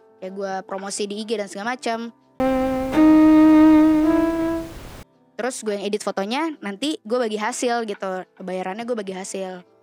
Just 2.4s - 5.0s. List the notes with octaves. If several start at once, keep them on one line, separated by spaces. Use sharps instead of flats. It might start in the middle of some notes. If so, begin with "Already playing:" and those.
Already playing: C4
D#4
E4